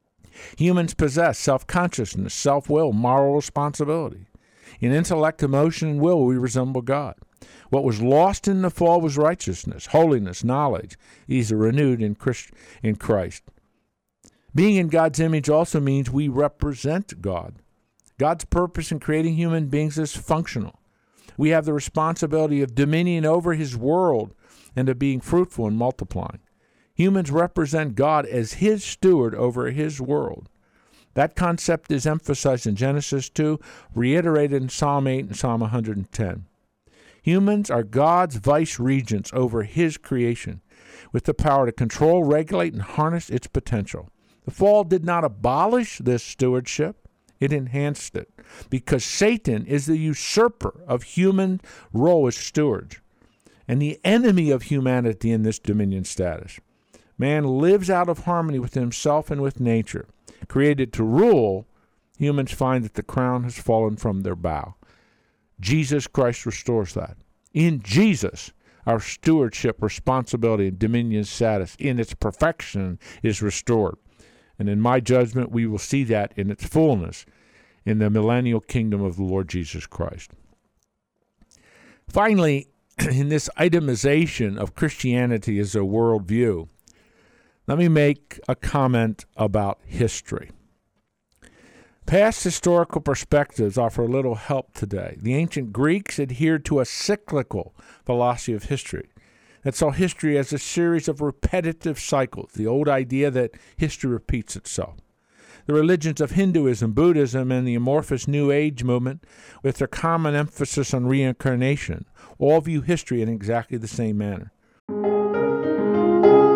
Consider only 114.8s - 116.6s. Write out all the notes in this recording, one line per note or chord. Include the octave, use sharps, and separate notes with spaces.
G#3
G#4
C#3 A#4
D#4
G#3
F4
C#3 G#4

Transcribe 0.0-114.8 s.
Humans possess self consciousness, self will, moral responsibility. In intellect, emotion, and will, we resemble God. What was lost in the fall was righteousness, holiness, knowledge. These are renewed in Christ. In Christ. Being in God's image also means we represent God. God's purpose in creating human beings is functional. We have the responsibility of dominion over His world and of being fruitful and multiplying. Humans represent God as His steward over His world. That concept is emphasized in Genesis 2, reiterated in Psalm 8 and Psalm 110. Humans are God's vice regents over His creation, with the power to control, regulate, and harness its potential. The fall did not abolish this stewardship, it enhanced it, because Satan is the usurper of human role as stewards and the enemy of humanity in this dominion status. Man lives out of harmony with himself and with nature created to rule, humans find that the crown has fallen from their bow. Jesus Christ restores that. In Jesus, our stewardship, responsibility, and dominion status in its perfection is restored. And in my judgment, we will see that in its fullness in the millennial kingdom of the Lord Jesus Christ. Finally, in this itemization of Christianity as a worldview, let me make a comment about history. Past historical perspectives offer little help today. The ancient Greeks adhered to a cyclical philosophy of history that saw history as a series of repetitive cycles, the old idea that history repeats itself. The religions of Hinduism, Buddhism, and the amorphous New Age movement, with their common emphasis on reincarnation, all view history in exactly the same manner.